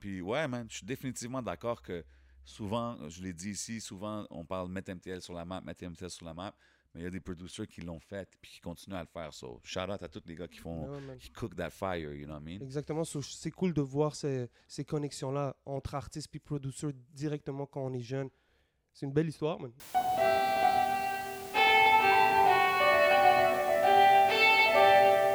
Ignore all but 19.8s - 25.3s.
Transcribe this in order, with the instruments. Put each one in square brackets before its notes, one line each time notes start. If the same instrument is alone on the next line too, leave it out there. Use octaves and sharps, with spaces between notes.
[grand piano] F#5
[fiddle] G4 [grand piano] E5
[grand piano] E5
F#5
[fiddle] A4 [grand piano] G5
[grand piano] G5
A5
[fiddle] G4 [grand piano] A5
[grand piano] B5
A5
G5
[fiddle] F#4 [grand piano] F#5
[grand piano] D5
E5
G5
F#5
E5
D5
E5
[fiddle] G4 [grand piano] F#5
[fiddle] A4
[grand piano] E5
[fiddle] G4 [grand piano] D5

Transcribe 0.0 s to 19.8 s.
Puis ouais, man, je suis définitivement d'accord que souvent, je l'ai dit ici, souvent, on parle mettre MTL sur la map, mettre MTL sur la map, mais il y a des producers qui l'ont fait puis qui continuent à le faire. So, shout out à tous les gars qui font, man. qui cook that fire, you know what I mean? Exactement. so, C'est cool de voir ces, ces connexions-là entre artistes et producteurs directement quand on est jeune. C'est une belle histoire, man.